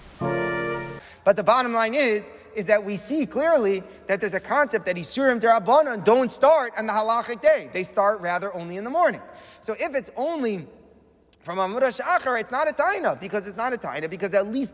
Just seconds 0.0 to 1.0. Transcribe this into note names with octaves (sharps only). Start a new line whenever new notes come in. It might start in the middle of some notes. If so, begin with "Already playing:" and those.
C#3 F3 A3 F4 A#4 C#5 D5